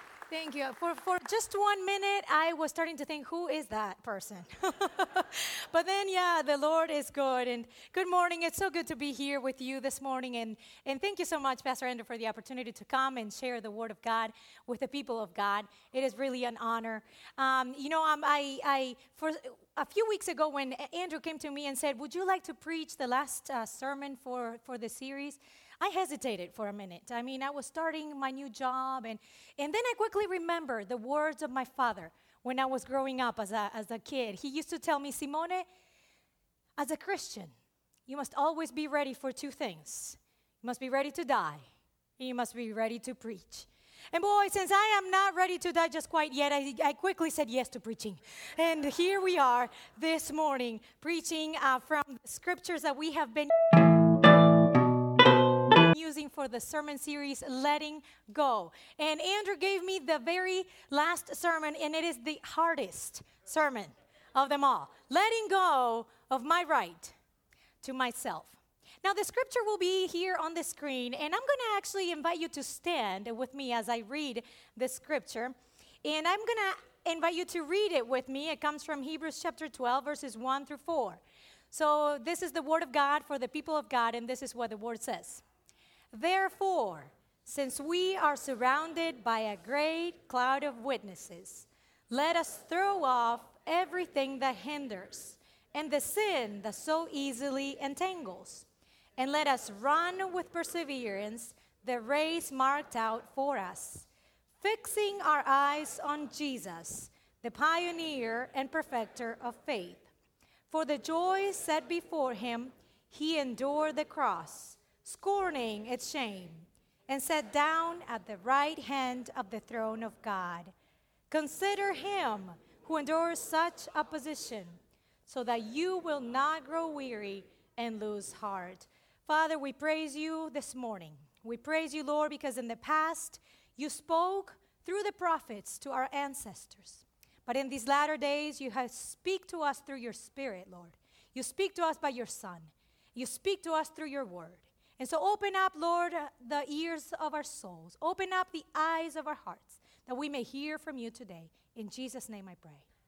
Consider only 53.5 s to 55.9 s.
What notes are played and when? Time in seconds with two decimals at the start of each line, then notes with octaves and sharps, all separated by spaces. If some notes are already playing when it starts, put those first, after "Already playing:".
Already playing: E5
53.73 A2 E3
54.24 A2 E3 D5
54.75 B2
55.19 B4
55.25 B2 C5
55.72 A4
55.76 E3 B4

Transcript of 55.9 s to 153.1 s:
using for the sermon series, Letting Go. And Andrew gave me the very last sermon, and it is the hardest sermon of them all letting go of my right to myself. Now, the scripture will be here on the screen, and I'm going to actually invite you to stand with me as I read the scripture. And I'm going to invite you to read it with me. It comes from Hebrews chapter 12, verses 1 through 4. So, this is the word of God for the people of God, and this is what the word says Therefore, since we are surrounded by a great cloud of witnesses, let us throw off everything that hinders and the sin that so easily entangles. And let us run with perseverance the race marked out for us, fixing our eyes on Jesus, the pioneer and perfecter of faith. For the joy set before him, he endured the cross, scorning its shame, and sat down at the right hand of the throne of God. Consider him who endures such opposition so that you will not grow weary and lose heart. Father, we praise you this morning. We praise you, Lord, because in the past you spoke through the prophets to our ancestors. But in these latter days, you have speak to us through your Spirit, Lord. You speak to us by your Son. You speak to us through your word. And so open up, Lord, uh, the ears of our souls. Open up the eyes of our hearts that we may hear from you today. In Jesus' name I pray.